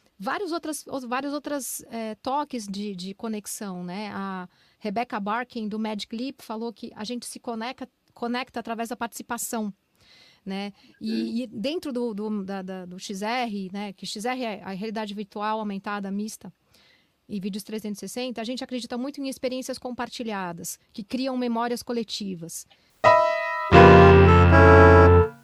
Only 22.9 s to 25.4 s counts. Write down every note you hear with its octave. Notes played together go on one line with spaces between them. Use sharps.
D#5 E5 B5
F2 C#3 A#3 F4 G4 B4
A4
C#4 E4 A4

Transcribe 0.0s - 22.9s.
vários outros, vários outros é, toques de, de conexão, né? A Rebecca Barkin, do Magic Leap, falou que a gente se conecta, conecta através da participação. Né? E, e dentro do, do, da, da, do XR, né? que XR é a realidade virtual aumentada mista, e vídeos 360, a gente acredita muito em experiências compartilhadas, que criam memórias coletivas.